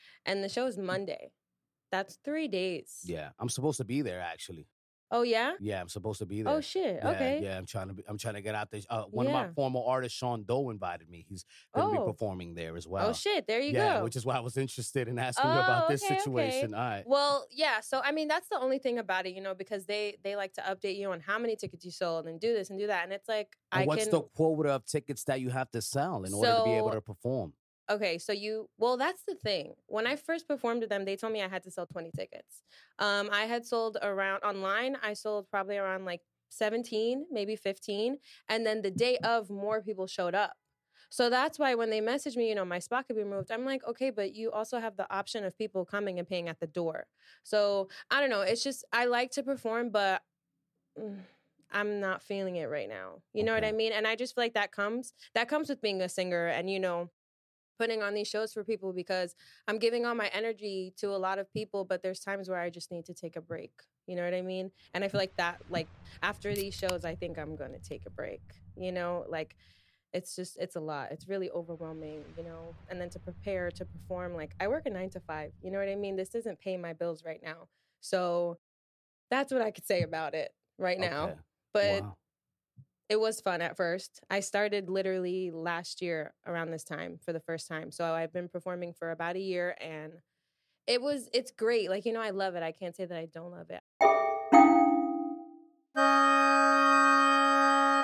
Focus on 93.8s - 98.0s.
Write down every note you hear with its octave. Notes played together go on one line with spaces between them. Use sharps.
G#4 A4 E5 G5
C#4 D4 E4 F5 G5 D#6
C#4 D#5 G6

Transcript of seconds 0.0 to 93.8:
And the show is Monday. That's three days. Yeah. I'm supposed to be there actually. Oh yeah? Yeah, I'm supposed to be there. Oh shit. Yeah, okay. Yeah, I'm trying to be, I'm trying to get out there. Uh, one of my former artists, Sean Doe, invited me. He's going to Oh. be performing there as well. Oh shit. There you go. yeah, go. which is why I was interested in asking you Oh, about this okay, okay. situation. All right. Well, yeah. So I mean, that's the only thing about it, you know, because they they like to update you on how many tickets you sold and do this and do that, and it's like And I what's can. the quota of tickets that you have to sell in order to be able to perform? Okay, so you well, that's the thing. When I first performed with them, they told me I had to sell twenty tickets. Um, I had sold around online. I sold probably around like seventeen, maybe fifteen, and then the day of, more people showed up. So that's why when they messaged me, you know, my spot could be moved, I'm like, okay, but you also have the option of people coming and paying at the door. So I don't know. It's just I like to perform, but mm, I'm not feeling it right now. You know what I mean? And I just feel like that comes that comes with being a singer and you know putting on these shows for people because I'm giving all my energy to a lot of people, but there's times where I just need to take a break. You know what I mean? And I feel like that, like after these shows, I think I'm going to take a break. You know, like it's just, it's a lot. It's really overwhelming, you know? And then to prepare to perform, like I work a nine to five. You know what I mean? This doesn't pay my bills right now. So that's what I could say about it right now. But Wow. It was fun at first. I started literally last year around this time for the first time. So I've been performing for about a year and it was it's great. Like, you know, I love it. I can't say that I don't love it.